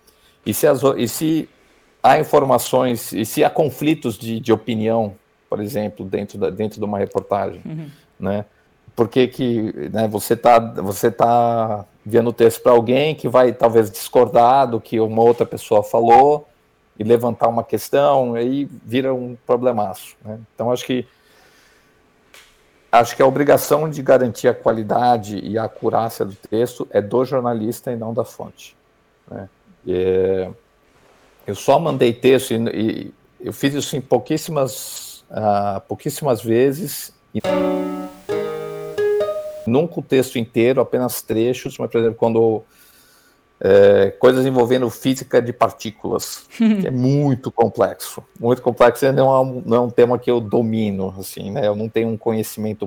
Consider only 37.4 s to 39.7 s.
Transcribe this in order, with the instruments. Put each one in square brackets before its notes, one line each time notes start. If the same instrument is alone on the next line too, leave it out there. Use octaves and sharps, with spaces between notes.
[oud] F#3 C#4 D4
D#3 G#3
G#4
D#5